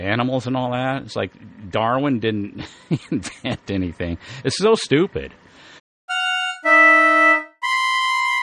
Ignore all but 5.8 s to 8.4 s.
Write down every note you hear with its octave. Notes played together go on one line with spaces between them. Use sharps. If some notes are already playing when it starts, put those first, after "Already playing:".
F#5 F6
D#4 E5
B5 C6